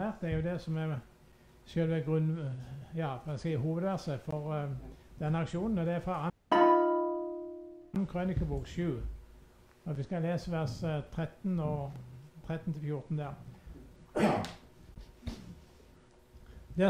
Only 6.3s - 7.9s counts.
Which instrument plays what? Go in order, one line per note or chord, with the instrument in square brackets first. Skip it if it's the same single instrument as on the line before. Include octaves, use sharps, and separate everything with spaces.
[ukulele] D#4 F4 B5